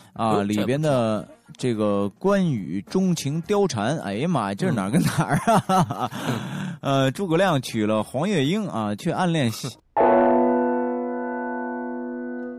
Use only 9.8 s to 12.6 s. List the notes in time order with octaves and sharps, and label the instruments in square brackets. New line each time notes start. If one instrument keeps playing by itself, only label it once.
[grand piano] B3 F4 C#5 E5 A5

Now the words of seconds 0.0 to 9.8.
啊，里边的这个关羽钟情貂蝉，哎呀妈呀，这是哪儿跟哪儿啊？呃，诸葛亮娶了黄月英啊，却暗恋